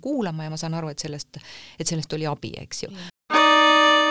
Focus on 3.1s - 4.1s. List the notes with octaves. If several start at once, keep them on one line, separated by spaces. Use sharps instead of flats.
D#4 D5